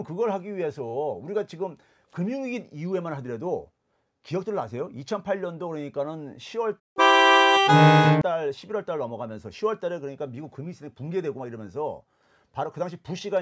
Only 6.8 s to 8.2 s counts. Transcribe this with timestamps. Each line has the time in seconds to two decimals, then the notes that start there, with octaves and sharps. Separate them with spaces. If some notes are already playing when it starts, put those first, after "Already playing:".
6.99 E4 G4 C5 D6
7.68 D3 D#3 G#4 B4